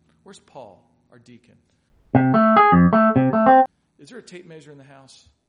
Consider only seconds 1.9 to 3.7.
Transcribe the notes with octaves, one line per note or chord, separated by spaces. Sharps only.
C3
A3
G#4
F2
A3
C3
A3
C4